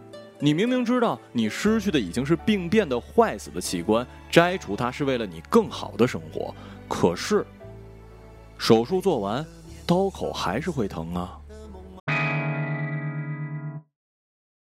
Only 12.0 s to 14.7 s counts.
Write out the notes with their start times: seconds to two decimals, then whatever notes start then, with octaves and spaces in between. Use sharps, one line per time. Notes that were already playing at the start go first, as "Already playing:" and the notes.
12.08 D3 D#3 A#3 C#4 E4 G#4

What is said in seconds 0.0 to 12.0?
你明明知道你失去的已经是病变的坏死的器官，摘除它是为了你更好的生活，可是手术做完，刀口还是会疼啊。